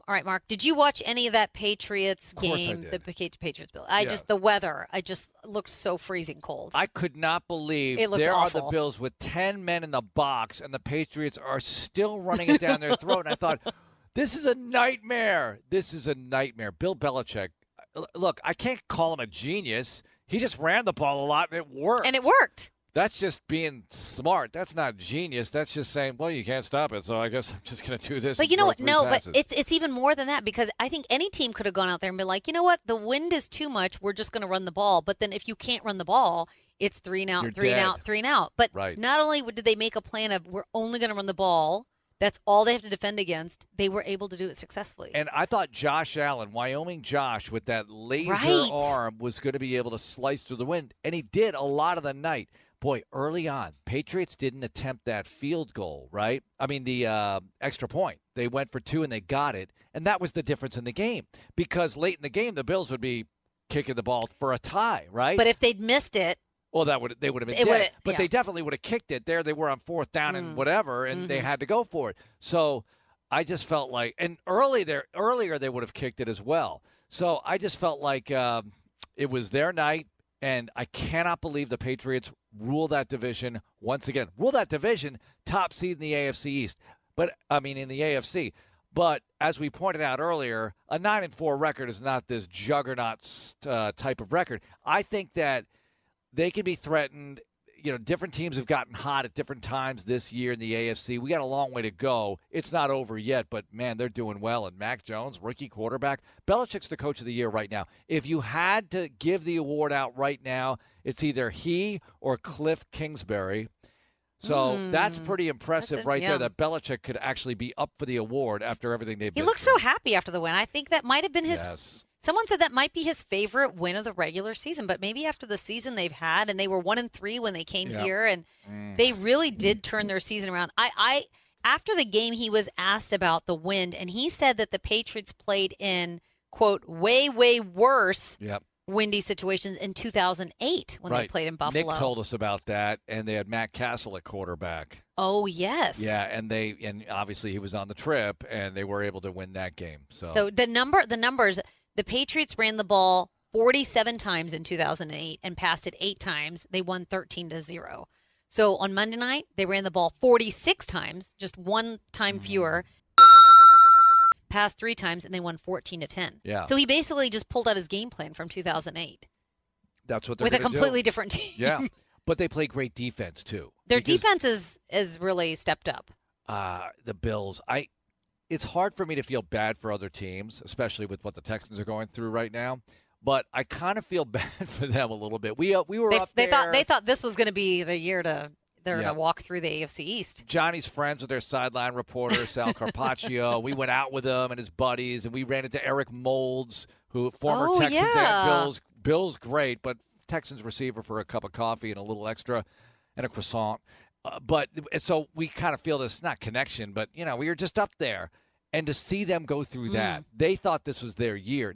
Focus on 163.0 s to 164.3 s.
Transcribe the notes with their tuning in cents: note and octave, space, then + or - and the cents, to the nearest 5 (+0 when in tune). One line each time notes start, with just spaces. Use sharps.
E6 +35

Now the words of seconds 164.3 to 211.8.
passed three times, and they won 14 to 10. Mm-hmm. Yeah. So he basically just pulled out his game plan from 2008 that's what they're with a gonna do. completely different team. yeah, but they play great defense too. Their defense is is really stepped up. uh, the Bills. I. It's hard for me to feel bad for other teams, especially with what the Texans are going through right now. But I kind of feel bad for them a little bit. We uh, we were They, up they there. thought they thought this was going to be the year to they're Yeah. going to walk through the AFC East. Johnny's friends with their sideline reporter Sal Carpaccio. we went out with him and his buddies, and we ran into Eric Moulds, who former Oh, Texans yeah. and Bills. Bills great, but Texans receiver for a cup of coffee and a little extra, and a croissant. Uh, but so we kind of feel this not connection, but you know we were just up there. And to see them go through Mm. that, they thought this was their year.